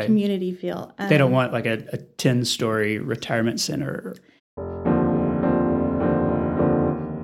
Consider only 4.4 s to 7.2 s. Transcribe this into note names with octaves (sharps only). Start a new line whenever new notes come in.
F1
D#2 D3 F3 C4
F1
D#2 D3 F3 C4
F1
D#2 D3 F3 C4
F1
D#2 D3 F3 C4
D#2